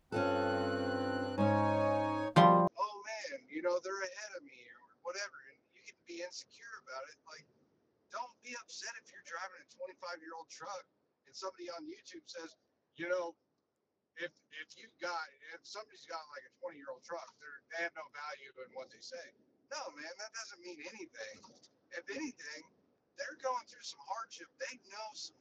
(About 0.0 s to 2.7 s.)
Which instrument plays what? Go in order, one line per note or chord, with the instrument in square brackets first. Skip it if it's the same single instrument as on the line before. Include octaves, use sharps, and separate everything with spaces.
[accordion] G2 C4 F#6 [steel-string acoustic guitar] C#4 F4 A4
[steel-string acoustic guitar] G#2 C#4 [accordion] D#4 C#5 G#5
[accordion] B2 A#3 [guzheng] F3 G3 C6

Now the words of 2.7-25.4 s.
oh man, you know, they're ahead of me or whatever, and you can be insecure about it. Like, don't be upset if you're driving a 25 year old truck and somebody on YouTube says, you know, if if you got if somebody's got like a 20 year old truck, they're, they have no value in what they say. No, man, that doesn't mean anything. If anything, they're going through some hardship. They know some